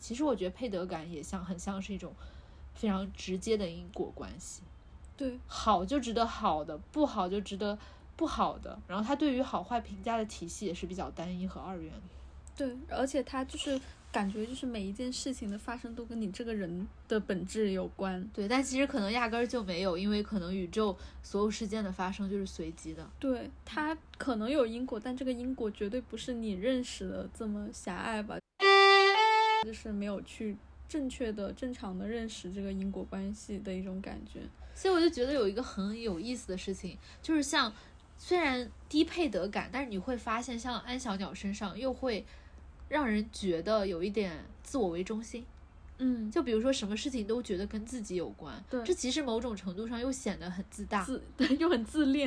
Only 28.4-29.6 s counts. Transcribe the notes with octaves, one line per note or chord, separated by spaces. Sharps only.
G4
A4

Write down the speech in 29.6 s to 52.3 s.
就是没有去正确的、正常的认识这个因果关系的一种感觉。所以我就觉得有一个很有意思的事情，就是像虽然低配得感，但是你会发现，像安小鸟身上又会让人觉得有一点自我为中心。嗯，就比如说什么事情都觉得跟自己有关，对这其实某种程度上又显得很自大。自对又很自恋。